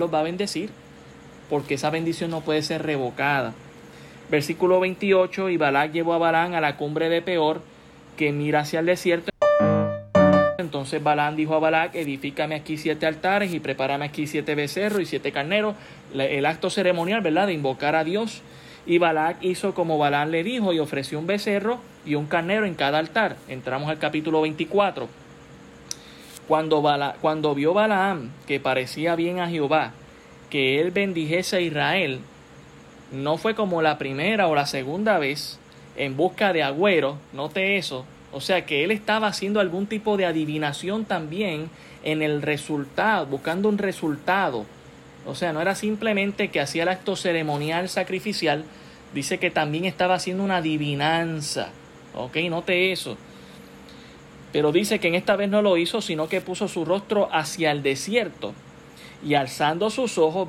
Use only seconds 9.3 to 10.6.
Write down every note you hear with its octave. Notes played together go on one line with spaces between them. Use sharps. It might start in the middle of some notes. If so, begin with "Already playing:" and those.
D5
G#2 D#3
F#2 D3 D5
D5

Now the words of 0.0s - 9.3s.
los va a bendecir, porque esa bendición no puede ser revocada. Versículo 28, y Balac llevó a Balán a la cumbre de Peor, que mira hacia el desierto.